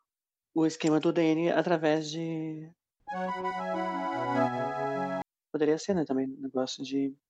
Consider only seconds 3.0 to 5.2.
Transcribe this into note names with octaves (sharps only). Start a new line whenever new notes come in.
G#5
F#3 C#5 F#5
F#5 B5
F#3
F#5 B5
F#3 E5 G#5
E4 F#5 B5
C#4
B2
B3 E5 G#5
C#3
C#3
F#3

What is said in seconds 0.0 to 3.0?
o esquema do DNA através de.